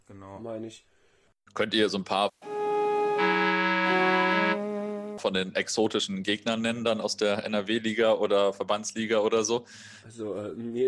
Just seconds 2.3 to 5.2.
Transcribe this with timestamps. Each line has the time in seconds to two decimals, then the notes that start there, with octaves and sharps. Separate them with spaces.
2.47 G#4 G#5
3.18 F#3 E4
3.87 F#4 B5
4.37 G#3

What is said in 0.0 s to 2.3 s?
Genau. Meine ich. Könnt ihr so ein paar